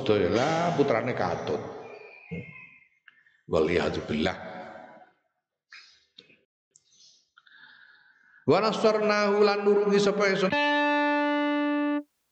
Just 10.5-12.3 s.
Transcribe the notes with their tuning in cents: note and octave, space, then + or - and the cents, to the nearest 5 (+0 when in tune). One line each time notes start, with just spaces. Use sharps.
D4 -5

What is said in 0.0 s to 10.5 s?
daya lah putrane katut. Waliyadzubillah. Wa nasarnahu lan nurungi sapa ingsun